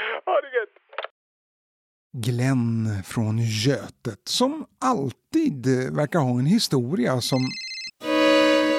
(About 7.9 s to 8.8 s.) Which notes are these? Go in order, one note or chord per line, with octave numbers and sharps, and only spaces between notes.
D#4 B4 C#5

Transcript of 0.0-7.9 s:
ha det gött. Glenn från Götet som alltid eh, verkar ha en historia som...